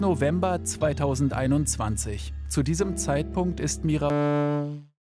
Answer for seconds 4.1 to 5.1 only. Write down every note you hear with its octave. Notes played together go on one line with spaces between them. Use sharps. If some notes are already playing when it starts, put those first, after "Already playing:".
Already playing: D3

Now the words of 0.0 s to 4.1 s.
November 2021. Zu diesem Zeitpunkt ist Mira